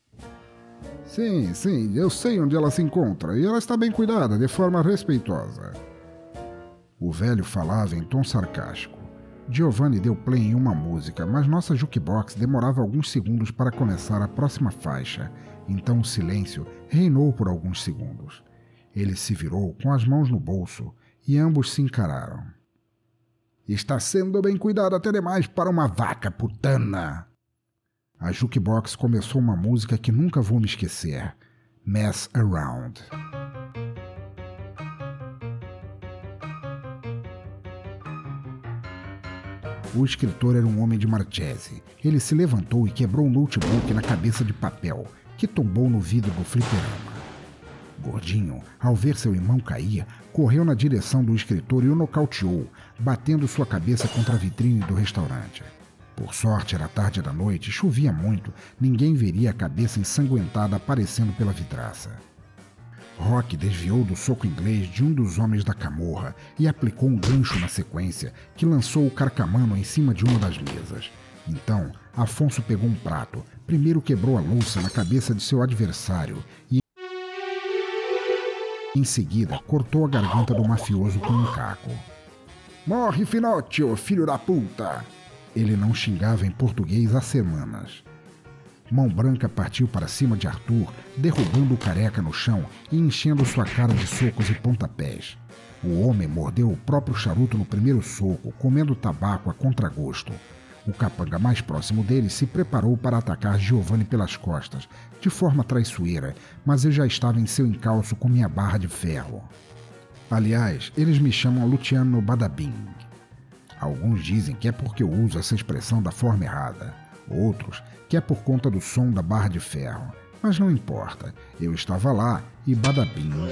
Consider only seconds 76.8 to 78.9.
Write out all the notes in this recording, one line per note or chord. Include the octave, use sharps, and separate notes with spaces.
F#4
G4
A4
B4
A4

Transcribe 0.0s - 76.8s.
Sim, sim, eu sei onde ela se encontra e ela está bem cuidada, de forma respeitosa. O velho falava em tom sarcástico. Giovanni deu play em uma música, mas nossa jukebox demorava alguns segundos para começar a próxima faixa, então o silêncio reinou por alguns segundos. Ele se virou com as mãos no bolso e ambos se encararam. Está sendo bem cuidado até demais para uma vaca putana! A jukebox começou uma música que nunca vou me esquecer: Mess Around. O escritor era um homem de Marchese. Ele se levantou e quebrou um notebook na cabeça de papel, que tombou no vidro do fliperama. Gordinho, ao ver seu irmão cair, correu na direção do escritor e o nocauteou, batendo sua cabeça contra a vitrine do restaurante. Por sorte, era tarde da noite, chovia muito, ninguém veria a cabeça ensanguentada aparecendo pela vidraça. Rock desviou do soco inglês de um dos homens da camorra e aplicou um gancho na sequência que lançou o carcamano em cima de uma das mesas. Então, Afonso pegou um prato, primeiro quebrou a louça na cabeça de seu adversário e,